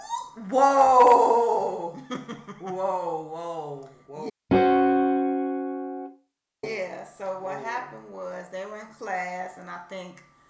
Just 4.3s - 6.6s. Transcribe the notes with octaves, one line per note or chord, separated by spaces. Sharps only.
C#4 F#4 C5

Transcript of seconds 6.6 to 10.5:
Yeah, so what happened was they were in class, and I think